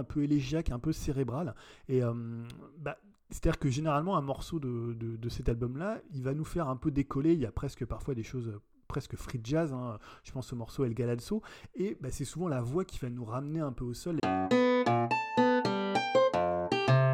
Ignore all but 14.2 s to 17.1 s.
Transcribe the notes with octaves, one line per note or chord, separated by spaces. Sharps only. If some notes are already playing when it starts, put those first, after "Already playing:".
F#2
B3
A#2
A5
B3
G3
G5
C5
F2
G4
C3